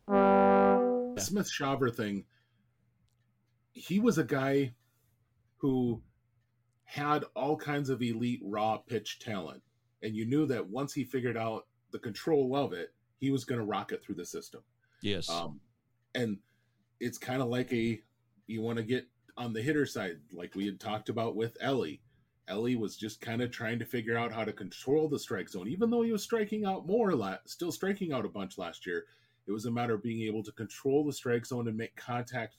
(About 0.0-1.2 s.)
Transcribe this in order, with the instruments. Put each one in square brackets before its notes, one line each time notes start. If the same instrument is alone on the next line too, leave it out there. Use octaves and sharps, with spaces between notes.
[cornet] G3 [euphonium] B3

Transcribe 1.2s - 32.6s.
the Smith Shawver thing, he was a guy who had all kinds of elite raw pitch talent, and you knew that once he figured out the control of it, he was going to rock it through the system. Yes, um, and it's kind of like a you want to get on the hitter side, like we had talked about with Elly. Elly was just kind of trying to figure out how to control the strike zone, even though he was striking out more, la- still striking out a bunch last year. It was a matter of being able to control the strike zone and make contact